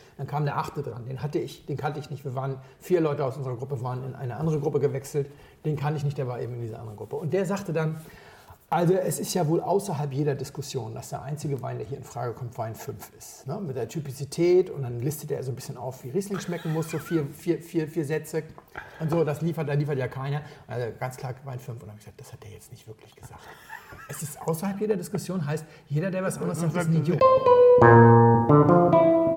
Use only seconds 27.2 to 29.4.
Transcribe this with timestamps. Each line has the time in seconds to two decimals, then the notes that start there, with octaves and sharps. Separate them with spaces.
27.21 C5
27.46 B4
27.82 A#2
28.49 D3
28.69 F3
28.93 E4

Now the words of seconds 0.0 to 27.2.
Dann kam der achte dran, den hatte ich, den kannte ich nicht. Wir waren, vier Leute aus unserer Gruppe waren in eine andere Gruppe gewechselt, den kannte ich nicht, der war eben in dieser anderen Gruppe. Und der sagte dann, also es ist ja wohl außerhalb jeder Diskussion, dass der einzige Wein, der hier in Frage kommt, Wein 5 ist. Ne? Mit der Typizität und dann listet er so ein bisschen auf, wie Riesling schmecken muss, so vier, vier, vier, vier Sätze und so, das liefert, da liefert ja keiner. Also ganz klar Wein 5 und dann habe ich gesagt, das hat er jetzt nicht wirklich gesagt. Es ist außerhalb jeder Diskussion, heißt, jeder, der was anderes sagt, ist ein Idiot.